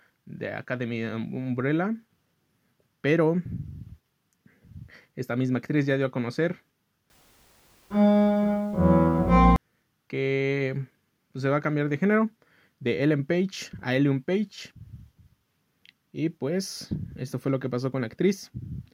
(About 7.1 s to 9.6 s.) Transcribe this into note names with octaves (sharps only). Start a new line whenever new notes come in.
G#3
E2 F#3
A#1 C4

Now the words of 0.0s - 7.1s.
de Academy Umbrella, pero esta misma actriz ya dio a conocer